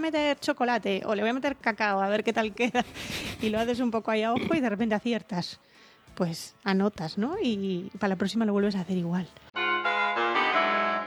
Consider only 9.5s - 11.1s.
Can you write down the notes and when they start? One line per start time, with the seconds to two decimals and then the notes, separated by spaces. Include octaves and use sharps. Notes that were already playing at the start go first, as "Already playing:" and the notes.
9.55 G#2 F4 F#5
9.84 G#3 B4 F5
10.16 A#2
10.34 D3 B3 D#4 G4 D5 D#5
10.52 G#2 F#3 G#3 D4 E4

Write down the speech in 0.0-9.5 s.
meter chocolate o le voy a meter cacao a ver qué tal queda y lo haces un poco ahí a ojo y de repente aciertas pues anotas, ¿no? Y para la próxima lo vuelves a hacer igual.